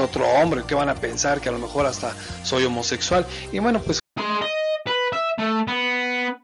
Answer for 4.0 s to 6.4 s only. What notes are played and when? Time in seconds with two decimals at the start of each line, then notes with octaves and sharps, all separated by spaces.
4.18 G#4 C6
4.42 D#5
4.87 B4
5.13 E5
5.38 A3
5.68 B3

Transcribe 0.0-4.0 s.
otro hombre, que van a pensar que a lo mejor hasta soy homosexual. Y bueno, pues